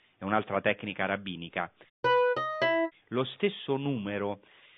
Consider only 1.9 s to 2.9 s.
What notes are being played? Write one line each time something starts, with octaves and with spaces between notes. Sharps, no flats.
B4
D#5
E4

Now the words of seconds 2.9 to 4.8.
lo stesso numero